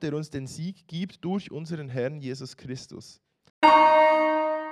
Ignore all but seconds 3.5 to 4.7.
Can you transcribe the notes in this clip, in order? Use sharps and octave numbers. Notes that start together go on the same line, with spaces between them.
D#4 A#5 C#6